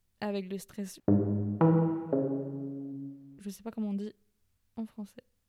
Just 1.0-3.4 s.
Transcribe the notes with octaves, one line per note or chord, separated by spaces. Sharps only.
G#2
E3
C#3